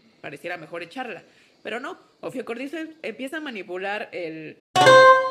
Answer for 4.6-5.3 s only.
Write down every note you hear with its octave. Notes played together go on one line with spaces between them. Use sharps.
F#4
D4
C5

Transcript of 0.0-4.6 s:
pareciera mejor echarla. Pero no, Ophiocordyceps empieza a manipular